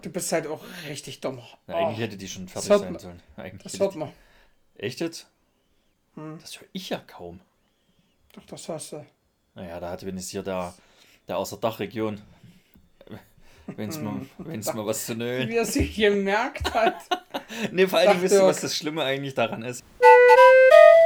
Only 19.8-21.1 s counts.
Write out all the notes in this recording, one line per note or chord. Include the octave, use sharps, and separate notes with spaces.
B4 A5
A5
C5 B5
D#5 E5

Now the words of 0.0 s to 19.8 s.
Du bist halt auch richtig dumm. Na, eigentlich Oh, hätte die schon fertig sein sollen. Eigentlich das hört die- man. Echt jetzt? Hm. Das höre ich ja kaum. Doch, das hast du. Naja, da hat wenigstens hier der, der aus der Dachregion. Wenn es mal, wenn's mal was zu nölen. Wie er sich gemerkt hat. Nee, vor allem wisst ihr, was das Schlimme eigentlich daran ist?